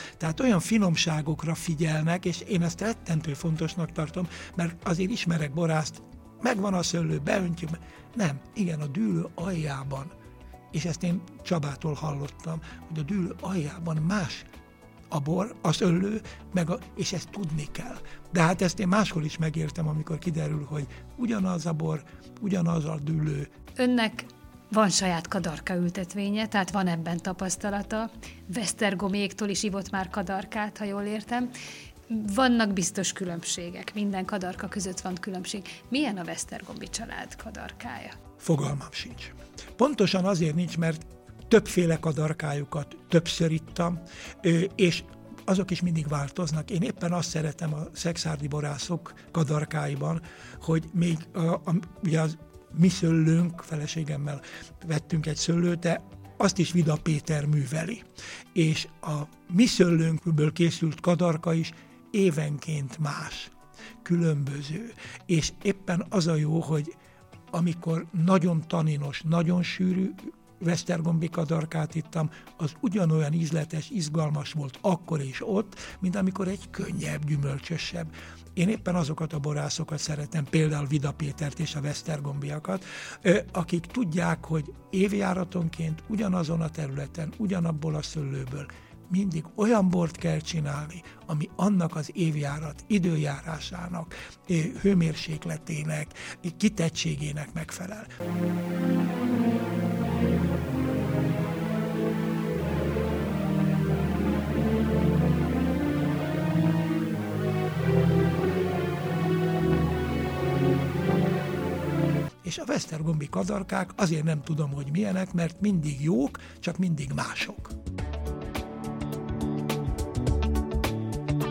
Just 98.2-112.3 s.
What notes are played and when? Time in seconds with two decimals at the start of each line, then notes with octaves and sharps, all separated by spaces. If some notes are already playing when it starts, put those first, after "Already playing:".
Already playing: G#2 F3
98.63 G#2 F3 C4
98.95 B3
99.27 A2 F3 A#3
99.91 E2 C#3 F3 A#3
100.56 F2 C3 D#3
100.89 G#3
101.20 G#2 E3 G#3
101.53 A3
101.85 G2 E3 A3
102.49 D#2 D3 F3 G#3
102.81 A3
103.13 G2 D#3 G3
103.45 G3
103.78 D#2 D3 F3
104.10 G#3
104.42 D#2 D3 F3 A3
105.06 D#2 D3 F3 B3
105.39 C4
105.70 F#2 D3 F3 D4
106.03 D#4
106.35 A2 E3
107.00 G#2 D#3
107.32 F#4
107.64 F2 C3 E3 G4
107.96 G4
108.28 F#2 D3 F3 F#4
108.60 F4
108.93 G#2 E3 F#4
109.56 D#2 C#3 E3
109.89 F#4
110.21 F2 C#3 F3
110.86 G2 D3 F3 G4
111.17 F#4
111.49 F2 D3 F3
111.82 E4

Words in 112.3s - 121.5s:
És a Vesztergombi kadarkák azért nem tudom, hogy milyenek, mert mindig jók, csak mindig mások.